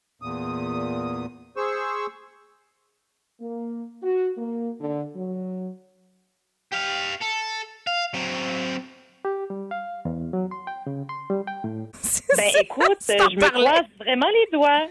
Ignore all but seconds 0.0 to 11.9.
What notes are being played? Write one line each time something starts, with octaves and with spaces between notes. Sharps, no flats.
E2 A#2 D#6
G#4 C5 C#6 E6
A#3
F#4
A#3
D3
F#3
G4 F5
A4
F5
F#3 C4
G4
G3
F5
E2
F#3
C6
G5
C#3
C6
G3
G5
A2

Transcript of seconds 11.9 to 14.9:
Ben écoute, je me parlais. croise vraiment les doigts.